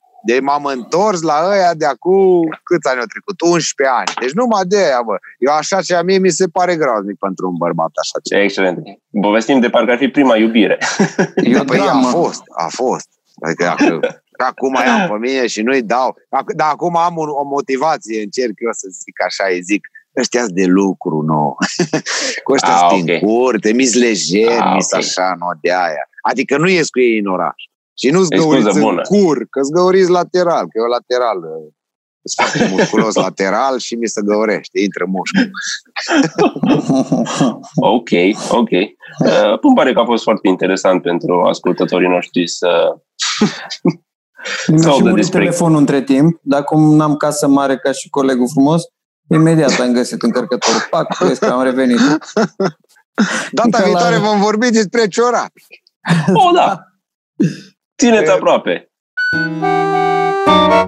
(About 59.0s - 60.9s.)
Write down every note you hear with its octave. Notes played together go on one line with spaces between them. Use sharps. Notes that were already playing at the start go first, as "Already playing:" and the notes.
F#6
E3 D#4
G4 F#5
F#5
F2 F#3 D4 D#4 G5 D6
A#4 E5 C#6